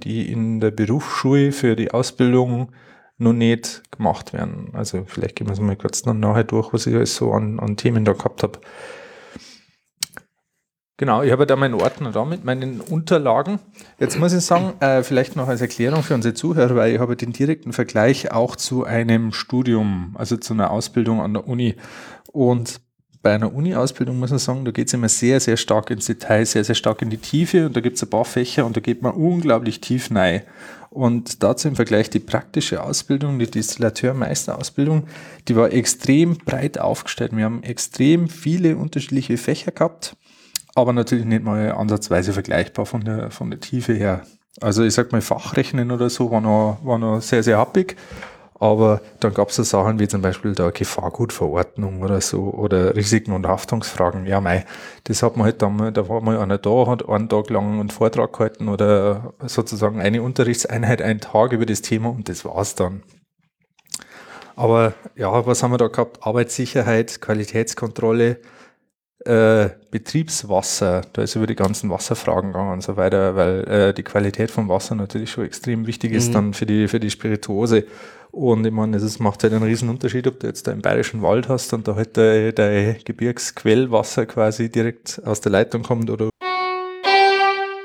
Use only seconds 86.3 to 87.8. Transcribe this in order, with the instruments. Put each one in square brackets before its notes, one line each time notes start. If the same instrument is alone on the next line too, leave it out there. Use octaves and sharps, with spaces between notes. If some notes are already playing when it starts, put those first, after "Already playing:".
[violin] F#4
G4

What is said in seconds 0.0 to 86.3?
die in der Berufsschule für die Ausbildung noch nicht gemacht werden. Also vielleicht gehen wir es mal kurz dann nachher durch, was ich alles so an, an Themen da gehabt habe. Genau, ich habe da meinen Ordner da mit meinen Unterlagen. Jetzt muss ich sagen, äh, vielleicht noch als Erklärung für unsere Zuhörer, weil ich habe den direkten Vergleich auch zu einem Studium, also zu einer Ausbildung an der Uni. Und bei einer Uni-Ausbildung muss man sagen, da geht es immer sehr, sehr stark ins Detail, sehr, sehr stark in die Tiefe und da gibt es ein paar Fächer und da geht man unglaublich tief rein. Und dazu im Vergleich die praktische Ausbildung, die Distillateur-Meisterausbildung, die war extrem breit aufgestellt. Wir haben extrem viele unterschiedliche Fächer gehabt, aber natürlich nicht mal ansatzweise vergleichbar von der, von der Tiefe her. Also ich sag mal, Fachrechnen oder so war noch, war noch sehr, sehr happig. Aber dann gab es so Sachen wie zum Beispiel da Gefahrgutverordnung oder so oder Risiken und Haftungsfragen. Ja, mei, das hat man halt dann, da war mal einer da, hat einen Tag lang einen Vortrag gehalten oder sozusagen eine Unterrichtseinheit, einen Tag über das Thema und das war's dann. Aber ja, was haben wir da gehabt? Arbeitssicherheit, Qualitätskontrolle, äh, Betriebswasser, da ist über die ganzen Wasserfragen gegangen und so weiter, weil äh, die Qualität vom Wasser natürlich schon extrem wichtig ist mhm. dann für die, für die Spirituose. Und ich meine, es macht halt einen riesen Unterschied, ob du jetzt da im Bayerischen Wald hast und da halt dein, dein Gebirgsquellwasser quasi direkt aus der Leitung kommt oder